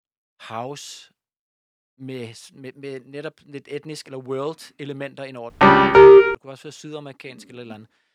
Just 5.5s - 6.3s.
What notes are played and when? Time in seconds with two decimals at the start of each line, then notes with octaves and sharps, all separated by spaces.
5.61 C#2 G3
5.95 G4 A#4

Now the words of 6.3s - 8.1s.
Det kunne også være sydamerikansk eller eller andet,